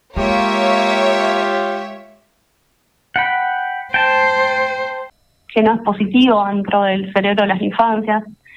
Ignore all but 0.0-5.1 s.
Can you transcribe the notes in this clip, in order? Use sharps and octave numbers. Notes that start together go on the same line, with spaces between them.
G#3 A#3 F4 G4 C#5 E5
F#5 G5 B5
C5 G5 A5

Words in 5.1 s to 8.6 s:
que no es positivo dentro del cerebro de las infancias.